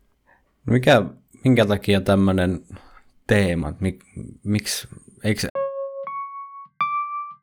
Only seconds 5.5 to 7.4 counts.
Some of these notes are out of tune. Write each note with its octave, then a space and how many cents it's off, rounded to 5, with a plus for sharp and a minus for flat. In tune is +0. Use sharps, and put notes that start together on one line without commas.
C#5 -20
C#6 +5
D6 -5